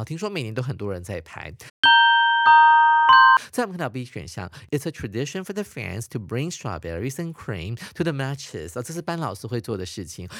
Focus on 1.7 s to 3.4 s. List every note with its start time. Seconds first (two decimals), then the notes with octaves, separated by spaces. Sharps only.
1.84 A#5 G6 G7
2.46 A#5 D#6 G6
3.09 C6 G6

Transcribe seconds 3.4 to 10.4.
再我们看到 B 选项，It's a tradition for the fans to bring strawberries and cream to the matches 啊，这是班老师会做的事情。